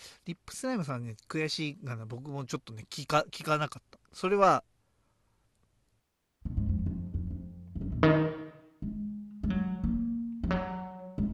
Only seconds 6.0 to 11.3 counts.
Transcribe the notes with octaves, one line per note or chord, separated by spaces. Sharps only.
B2
G#2
F2
F2
F2
F2
F2
F#2
A#2
D#3
G#3
G#3
F#3
A#3
F3
F#3
G#3